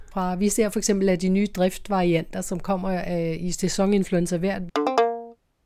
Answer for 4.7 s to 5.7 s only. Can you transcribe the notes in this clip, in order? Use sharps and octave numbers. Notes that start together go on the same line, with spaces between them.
D3
C4
A#3